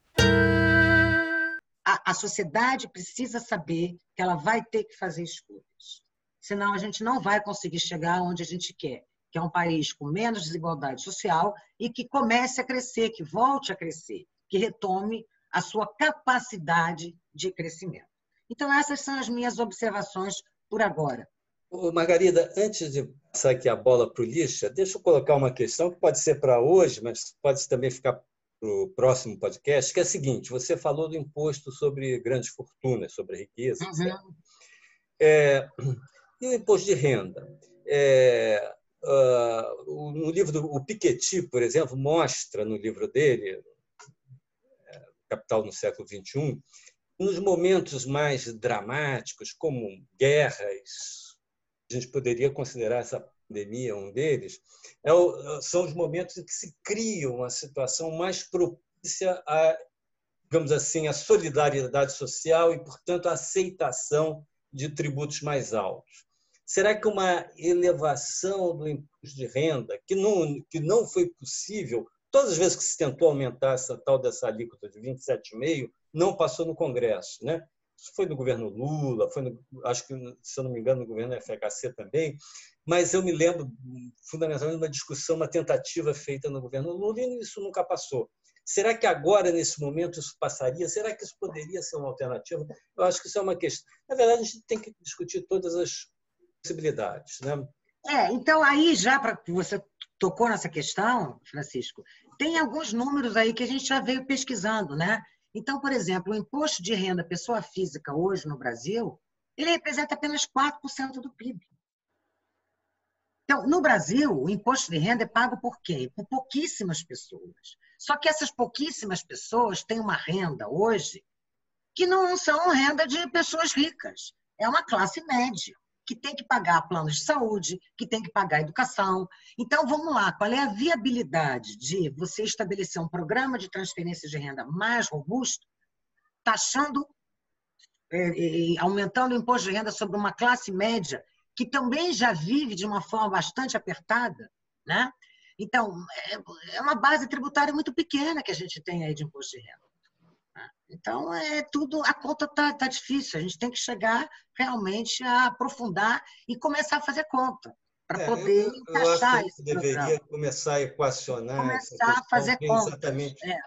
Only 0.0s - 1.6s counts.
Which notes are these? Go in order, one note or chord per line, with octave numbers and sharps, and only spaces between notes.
D#2 A2 G3 E4 A#4 G6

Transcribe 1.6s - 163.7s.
a, a sociedade precisa saber que ela vai ter que fazer escolhas. Senão a gente não vai conseguir chegar onde a gente quer, que é um país com menos desigualdade social e que comece a crescer, que volte a crescer, que retome a sua capacidade de crescimento. Então, essas são as minhas observações por agora. Margarida, antes de passar aqui a bola para o Lixa, deixa eu colocar uma questão que pode ser para hoje, mas pode também ficar para o próximo podcast, que é a seguinte: você falou do imposto sobre grandes fortunas, sobre riqueza, uhum. É, e o imposto de renda. É, uh, no livro do o Piketty, por exemplo, mostra no livro dele, é, Capital no século XXI, nos momentos mais dramáticos, como guerras, a gente poderia considerar essa pandemia um deles, é o, são os momentos em que se cria uma situação mais propícia a, digamos assim, a solidariedade social e, portanto, a aceitação de tributos mais altos. Será que uma elevação do imposto de renda, que não, que não foi possível, todas as vezes que se tentou aumentar essa tal dessa alíquota de 27,5%, não passou no Congresso, né? Isso foi no governo Lula, foi no, acho que, se eu não me engano, no governo FHC também, mas eu me lembro fundamentalmente de uma discussão, uma tentativa feita no governo Lula e isso nunca passou. Será que agora, nesse momento, isso passaria? Será que isso poderia ser uma alternativa? Eu acho que isso é uma questão. Na verdade, a gente tem que discutir todas as possibilidades. Né? É, então, aí, já para você tocou nessa questão, Francisco, tem alguns números aí que a gente já veio pesquisando, né? Então, por exemplo, o imposto de renda pessoa física hoje no Brasil, ele representa apenas 4% do PIB. Então, no Brasil, o imposto de renda é pago por quem? Por pouquíssimas pessoas. Só que essas pouquíssimas pessoas têm uma renda hoje que não são renda de pessoas ricas. É uma classe média, que tem que pagar planos de saúde, que tem que pagar educação. Então, vamos lá, qual é a viabilidade de você estabelecer um programa de transferência de renda mais robusto, taxando, é, é, aumentando o imposto de renda sobre uma classe média que também já vive de uma forma bastante apertada, né? Então, é, é uma base tributária muito pequena que a gente tem aí de imposto de renda. Então, é tudo, a conta está tá difícil, a gente tem que chegar realmente a aprofundar e começar a fazer conta para é, poder eu, encaixar eu acho que deveria programa. começar a equacionar começar a fazer conta exatamente é.